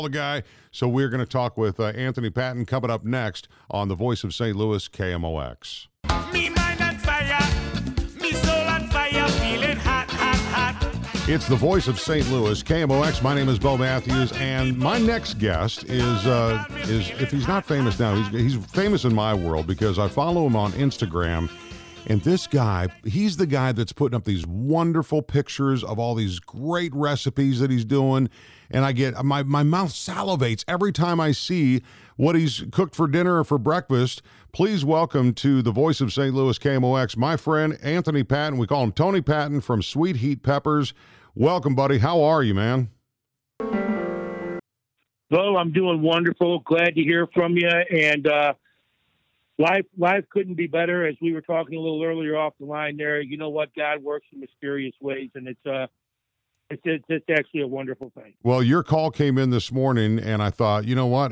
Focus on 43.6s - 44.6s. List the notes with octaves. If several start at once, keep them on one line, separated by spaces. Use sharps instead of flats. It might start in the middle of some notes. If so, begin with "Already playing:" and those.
Already playing: A3 A#3 C4
G3
G3
F3
F3